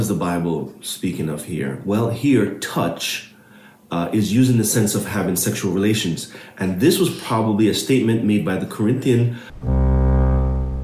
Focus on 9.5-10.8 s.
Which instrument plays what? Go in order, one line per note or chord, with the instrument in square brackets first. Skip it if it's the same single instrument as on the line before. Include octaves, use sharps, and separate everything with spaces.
[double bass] C2